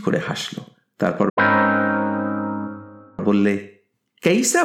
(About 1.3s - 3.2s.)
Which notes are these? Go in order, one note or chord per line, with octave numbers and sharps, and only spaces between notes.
G#2 C4 C#4 D#4 A#4 B4